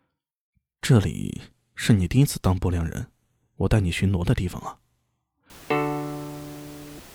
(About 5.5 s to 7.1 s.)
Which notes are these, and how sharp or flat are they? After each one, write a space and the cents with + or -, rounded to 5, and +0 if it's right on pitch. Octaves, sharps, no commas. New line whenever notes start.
D3 +0 F#4 +0 A4 +0